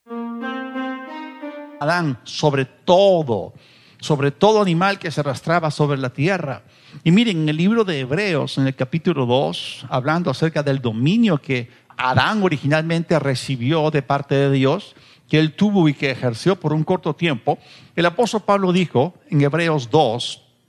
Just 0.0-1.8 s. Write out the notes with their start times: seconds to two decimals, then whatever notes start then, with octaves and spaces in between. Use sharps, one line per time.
0.09 A#3
0.42 C4
0.75 C4
1.08 D#4
1.42 D4